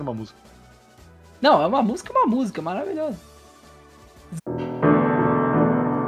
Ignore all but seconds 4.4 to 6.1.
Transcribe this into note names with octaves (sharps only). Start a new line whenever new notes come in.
E1
E2 D3 A3 D4
E1
E2 D3 A3 D4